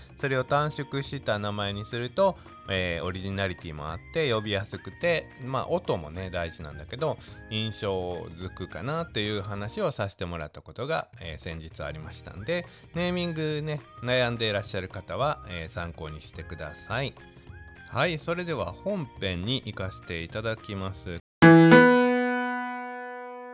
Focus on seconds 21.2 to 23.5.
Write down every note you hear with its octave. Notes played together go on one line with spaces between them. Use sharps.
E3
B3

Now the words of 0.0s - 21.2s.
それを短縮した名前にすると、えー、オリジナリティもあって呼びやすくて、まあ音もね、大事なんだけど、印象づくかなっていう話をさせてもらったことが、えー、先日ありましたんで、ネーミングね、悩んでいらっしゃる方は、え参考にしてください。はいそれでは本編に行かせていただきます。